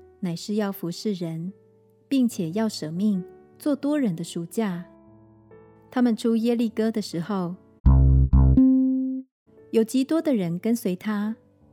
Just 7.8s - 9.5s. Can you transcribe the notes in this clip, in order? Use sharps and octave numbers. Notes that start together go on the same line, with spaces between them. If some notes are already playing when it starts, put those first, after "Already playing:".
C2
C2
C4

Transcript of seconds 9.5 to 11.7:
有极多的人跟随他。